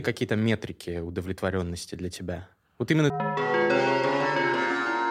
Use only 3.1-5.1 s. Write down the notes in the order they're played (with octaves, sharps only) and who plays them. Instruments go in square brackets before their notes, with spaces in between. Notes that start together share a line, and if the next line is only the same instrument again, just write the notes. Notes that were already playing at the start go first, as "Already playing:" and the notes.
Already playing: [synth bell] D#3
G#3
[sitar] B2 [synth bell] G#4
[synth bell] F4
[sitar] C3 [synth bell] C#5
[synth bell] G#4
[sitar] C#3 [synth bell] G#4
[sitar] D3 [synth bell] C#5
[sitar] C3 [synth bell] F4
[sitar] A#2 [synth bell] F4
[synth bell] C#4
E4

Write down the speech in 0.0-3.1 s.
какие-то метрики удовлетворенности для тебя? Вот именно